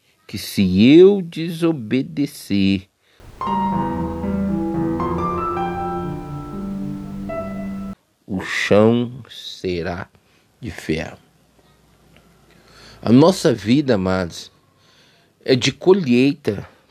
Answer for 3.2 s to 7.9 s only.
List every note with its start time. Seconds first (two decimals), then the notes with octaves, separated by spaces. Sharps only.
3.41 C6
3.47 G3 A#5
3.72 E2
3.98 E2
4.23 G3
4.49 E3
4.74 E2
5.00 F2 C6
5.18 D6
5.25 F3
5.38 E6
5.51 F2
5.57 G5
5.76 F2
6.02 D3
6.27 D3
6.52 G3
6.78 D3
7.04 G2
7.29 G3 E5
7.54 G2